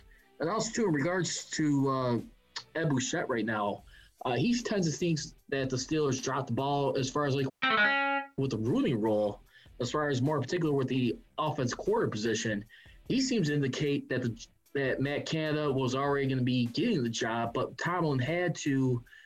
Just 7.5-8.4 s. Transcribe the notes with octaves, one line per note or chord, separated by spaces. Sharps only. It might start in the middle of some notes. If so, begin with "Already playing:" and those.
C4
A3
G#3
C#4